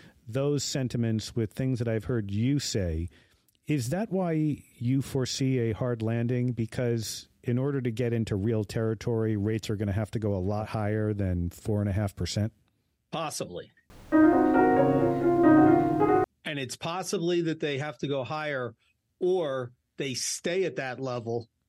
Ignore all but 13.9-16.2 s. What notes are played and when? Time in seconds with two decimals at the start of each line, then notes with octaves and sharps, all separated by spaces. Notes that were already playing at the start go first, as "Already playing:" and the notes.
14.12 D#4
14.22 F4
14.31 C4 D#4 F#4
14.54 C4 F#4 A#4
14.76 C#3 A#4 C#5
14.98 C#4 F4
15.21 C#4 F4
15.35 F4
15.43 C#3 D#4
15.57 F#4
15.66 D#3 F4
15.89 D#3
16.00 G#4
16.08 F#4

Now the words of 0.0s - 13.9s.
those sentiments with things that I've heard you say, Is that why you foresee a hard landing? Because in order to get into real territory, rates are going to have to go a lot higher than 4.5%? Possibly.